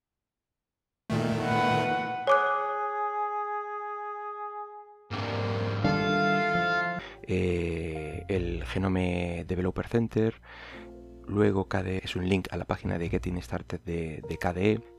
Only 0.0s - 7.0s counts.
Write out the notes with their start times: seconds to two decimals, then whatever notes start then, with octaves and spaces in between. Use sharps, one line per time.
1.10 A#2 D#3 A3
1.42 B4 F#5
2.27 G#4 C#5 D6 F#6
5.11 G#2 C3 A#3 D4
5.84 D#3 G3 D4 E4 F4 A4 F5
6.55 F3 F4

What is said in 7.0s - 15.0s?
el Genome Developer Center, Luego KDE es un link a la página de Getting Started de, KDE,